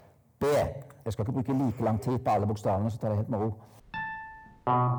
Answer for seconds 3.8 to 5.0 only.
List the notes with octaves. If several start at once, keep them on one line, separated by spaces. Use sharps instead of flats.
A5
B2